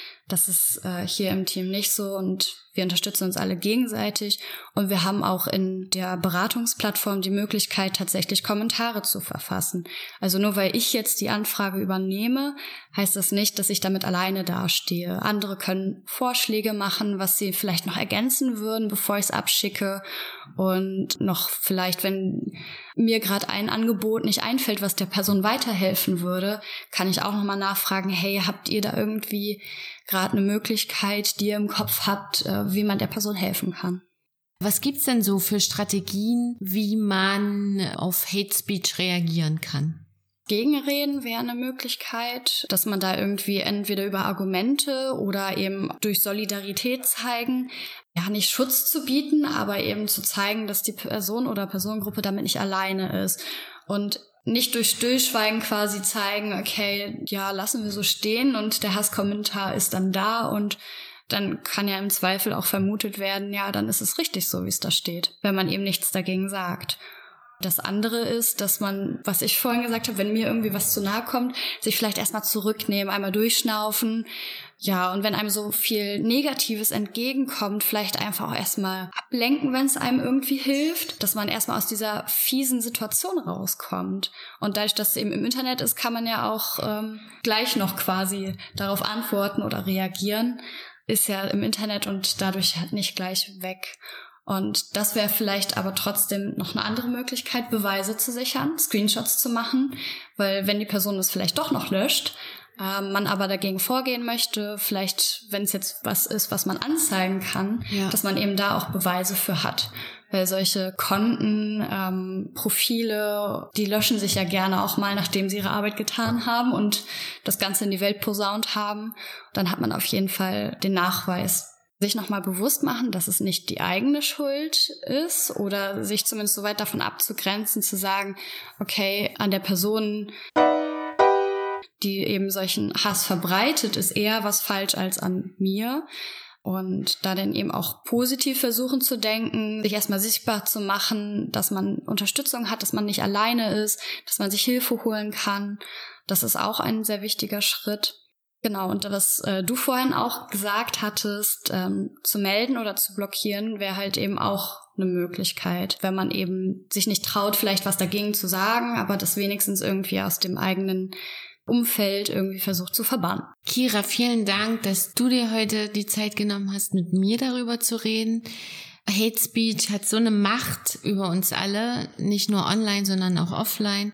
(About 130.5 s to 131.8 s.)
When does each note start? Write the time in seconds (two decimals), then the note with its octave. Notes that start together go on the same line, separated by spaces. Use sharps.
130.56 D#4 B4 D5 E5 F#5
131.19 G4 B4 D#5 F#5 G5